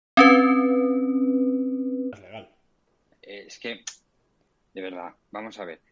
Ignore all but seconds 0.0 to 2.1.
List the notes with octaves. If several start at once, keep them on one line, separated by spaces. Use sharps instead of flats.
C4 C#4 B4